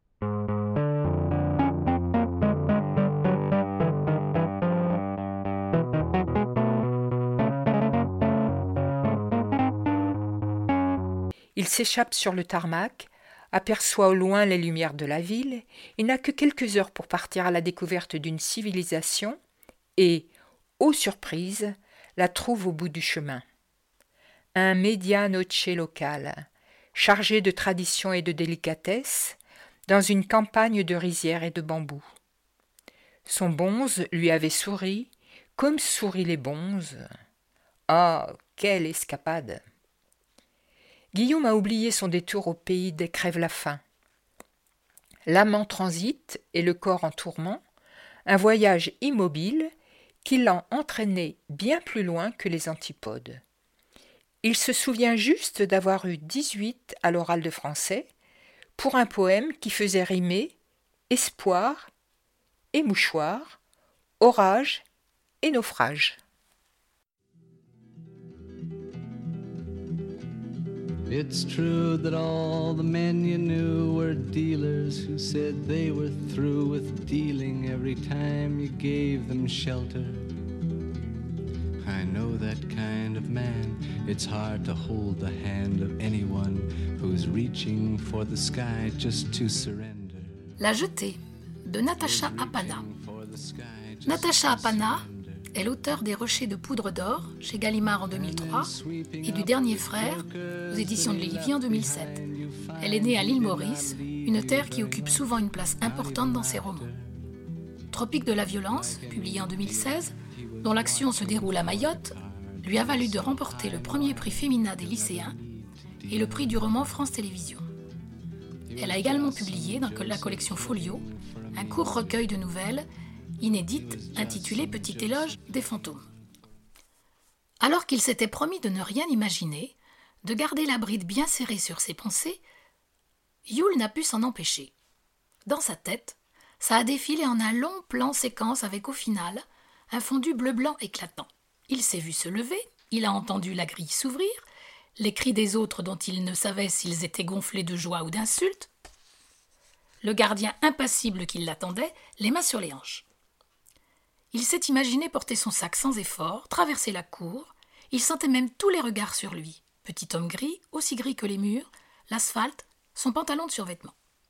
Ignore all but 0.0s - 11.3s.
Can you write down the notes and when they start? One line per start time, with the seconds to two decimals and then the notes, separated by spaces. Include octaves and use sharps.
0.22 G#2
0.48 G#2
0.76 D3
1.05 F2
1.31 D3
1.59 F2 C#4
1.86 F2 C4
2.14 F2 A#3
2.41 D3 G#3
2.69 G2 G#3
2.97 D3 G3
3.24 G2 F#3
3.52 G2 G3
3.80 D3 E3
4.07 G2 D#3
4.34 G2 E3
4.62 G2 F3
4.90 G2
5.18 G2
5.45 G2
5.73 B2 E3
5.93 D#3
6.00 E2
6.14 F#3
6.27 B2
6.35 G#3
6.56 B2 A3
6.83 B2
7.11 B2
7.39 C#3 A3
7.66 C#3 A3
7.74 G#3
7.81 A3
7.93 F#2 A#3
8.21 C#3 A3
8.49 F#2
8.76 C#3
9.04 G#2 A3
9.31 G#2 A#3
9.52 C#4
9.59 G#2 C4
9.86 G#2 D4
10.14 G#2
10.42 G#2
10.69 F#2 C#4
10.97 F#2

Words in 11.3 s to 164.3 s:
il s'échappe sur le tarmac, aperçoit au loin les lumières de la ville, et n'a que quelques heures pour partir à la découverte d'une civilisation, et, ô surprise, la trouve au bout du chemin. Un medianoche local, chargé de traditions et de délicatesse, dans une campagne de rizières et de bambous. Son bonze lui avait souri, comme sourient les bonzes. Ah, quelle escapade Guillaume a oublié son détour au pays des crèves la faim. L'âme en transit et le corps en tourment, un voyage immobile qui l'a entraîné bien plus loin que les antipodes. Il se souvient juste d'avoir eu dix-huit à l'oral de français pour un poème qui faisait rimer espoir et mouchoir, orage et naufrage. It's true that all the men you knew were dealers who said they were through with dealing every time you gave them shelter. I know that kind of man. It's hard to hold the hand of anyone who's reaching for the sky just to surrender. La jetée de Natacha Apana. Natacha Apana est l'auteur des Rochers de poudre d'or chez Gallimard en 2003 et du Dernier Frère aux éditions de l'Olivier en 2007. Elle est née à l'île Maurice, une terre qui occupe souvent une place importante dans ses romans. Tropique de la violence, publié en 2016, dont l'action se déroule à Mayotte, lui a valu de remporter le premier prix féminin des lycéens et le prix du roman France Télévisions. Elle a également publié dans la collection Folio un court recueil de nouvelles inédite intitulée Petit éloge des fantômes. Alors qu'il s'était promis de ne rien imaginer, de garder la bride bien serrée sur ses pensées, Yule n'a pu s'en empêcher. Dans sa tête, ça a défilé en un long plan séquence avec au final un fondu bleu-blanc éclatant. Il s'est vu se lever, il a entendu la grille s'ouvrir, les cris des autres dont il ne savait s'ils étaient gonflés de joie ou d'insulte, le gardien impassible qui l'attendait, les mains sur les hanches. Il s'est imaginé porter son sac sans effort, traverser la cour. Il sentait même tous les regards sur lui. Petit homme gris, aussi gris que les murs, l'asphalte, son pantalon de survêtement.